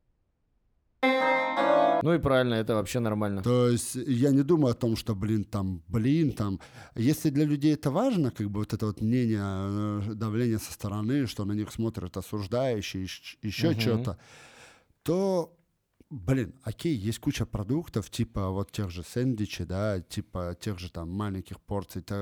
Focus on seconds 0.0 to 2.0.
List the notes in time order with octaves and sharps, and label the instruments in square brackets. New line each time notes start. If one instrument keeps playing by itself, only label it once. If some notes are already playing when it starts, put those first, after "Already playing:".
[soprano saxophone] C4
[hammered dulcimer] D#4 C5 A5
[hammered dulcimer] E3 D4 F4 [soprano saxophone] C#4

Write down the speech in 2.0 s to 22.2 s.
Ну и правильно, это вообще нормально. То есть я не думаю о том, что, блин, там, блин, там. Если для людей это важно, как бы вот это вот мнение, э, давление со стороны, что на них смотрят осуждающие, еще Мгм. что-то, то, блин, окей, есть куча продуктов, типа вот тех же сэндвичей, да, типа тех же там маленьких порций,